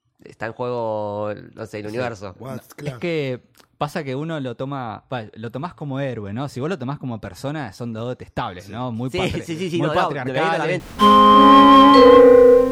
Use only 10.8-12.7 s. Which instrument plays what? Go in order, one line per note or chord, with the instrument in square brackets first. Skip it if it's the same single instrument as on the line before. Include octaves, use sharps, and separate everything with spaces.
[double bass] G#3 C4 [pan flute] C6
[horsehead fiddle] C#4
[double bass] C4 [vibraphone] A#4 B4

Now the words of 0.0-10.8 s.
está en juego, no sé, el universo. What? Es Claro. que pasa que uno lo toma. Lo tomás como héroe, ¿no? Si vos lo tomás como persona, son dos detestables, ¿no? Muy, Sí, patri- sí, sí, sí, muy no, no, patriarcales.